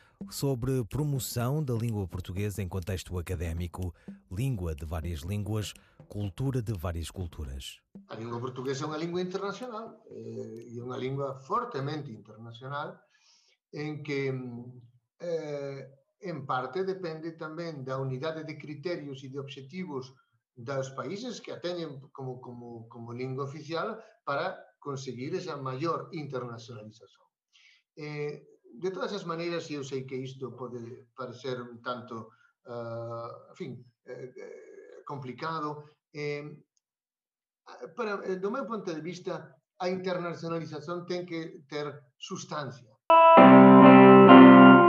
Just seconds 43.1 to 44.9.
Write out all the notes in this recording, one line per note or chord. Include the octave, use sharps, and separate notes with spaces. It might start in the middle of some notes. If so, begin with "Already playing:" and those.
Already playing: E4
C3 G3 C4
C3 G3 C4
C3 G3 C4 F4